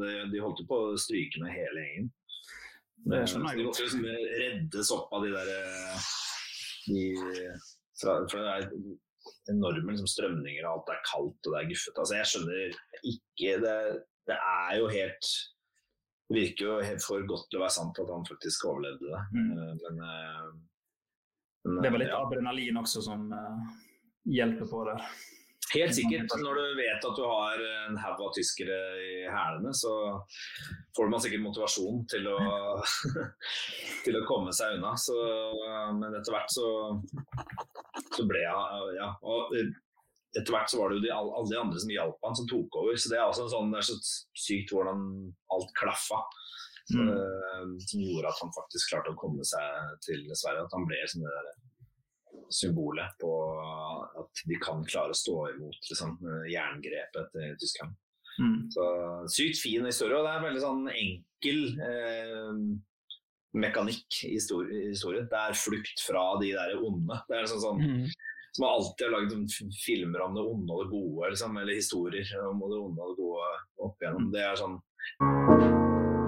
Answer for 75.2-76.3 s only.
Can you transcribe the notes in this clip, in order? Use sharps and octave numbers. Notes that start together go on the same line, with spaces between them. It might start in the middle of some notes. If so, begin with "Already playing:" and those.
Already playing: C#2 C#3 G#3 C#6
F2 F3 A#3 D#4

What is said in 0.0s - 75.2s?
De, de holdt jo på å stryke med hele gjengen. Det skjønner jeg godt. De måtte liksom reddes opp av de der de, for det er enorme liksom, strømninger, og alt er kaldt og det er guffete. Altså, jeg skjønner ikke det, det er jo helt Det virker jo helt for godt til å være sant at han faktisk overlevde det. Mm. Eh, men, eh, men, det var litt ja. adrenalin også som uh, hjelper på der. Helt sikkert. Når du vet at du har en haug av tyskere i hælene, så får man sikkert motivasjon til å, til å komme seg unna. Så, men etter hvert så, så ble jeg ja, og etter hvert så var det jo de, alle de andre som hjalp han som tok over. Så det er, også en sånn, det er så sykt hvordan alt klaffa. Mm. Uh, som gjorde at han faktisk klarte å komme seg til Sverige. At han ble som det der symbolet på at de kan klare å stå imot liksom, jerngrepet til Tyskland. Mm. Så Sykt fin historie, og det er en veldig sånn enkel eh, mekanikk i historien. Det er flukt fra de der onde. Det er sånn, sånn mm. Som alltid har laget sånn, filmer om det onde og det gode, liksom, eller historier om det onde og det gode opp igjennom. Det er sånn